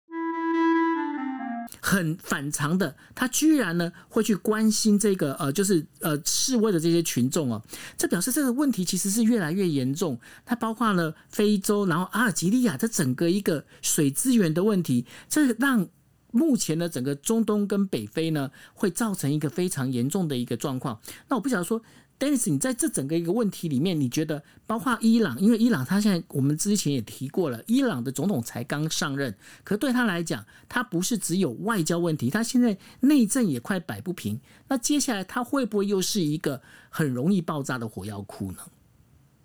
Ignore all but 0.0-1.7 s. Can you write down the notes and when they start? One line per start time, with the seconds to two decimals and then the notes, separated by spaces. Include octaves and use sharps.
0.11 E4
0.32 E4
0.53 E4
0.75 E4
0.96 D4
1.13 D4
1.17 C4
1.39 A#3